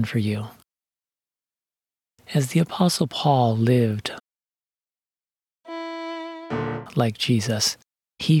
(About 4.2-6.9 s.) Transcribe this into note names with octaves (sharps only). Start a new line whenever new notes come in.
E4
D#1 A#2 D3